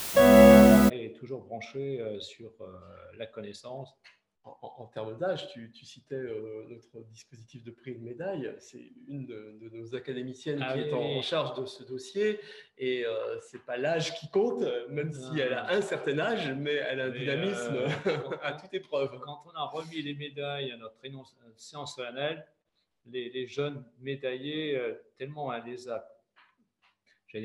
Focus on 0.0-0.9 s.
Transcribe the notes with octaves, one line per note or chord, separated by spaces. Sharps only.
C#2 B3 C#5 E5